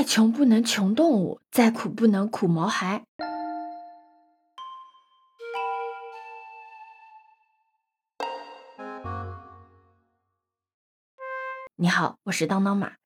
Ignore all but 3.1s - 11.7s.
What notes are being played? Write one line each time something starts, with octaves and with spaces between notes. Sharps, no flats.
D#4 F5 A5
C6
A#4
G5 B5 E7
A5
C5 A#5
G#3 C4 G#5
F#2 A#3 F#4
C5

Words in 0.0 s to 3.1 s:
再穷不能穷动物，再苦不能苦毛孩。